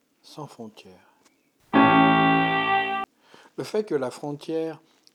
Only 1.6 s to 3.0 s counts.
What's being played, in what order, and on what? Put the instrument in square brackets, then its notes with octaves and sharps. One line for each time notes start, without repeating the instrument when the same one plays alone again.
[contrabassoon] A1 [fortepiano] A2 C#4 [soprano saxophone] G4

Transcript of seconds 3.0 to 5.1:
Le fait que la frontière